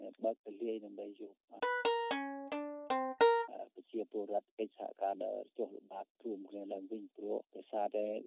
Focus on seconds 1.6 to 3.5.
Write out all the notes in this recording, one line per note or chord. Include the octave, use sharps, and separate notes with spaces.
B4
A#4
C#4
D4
C4
A#4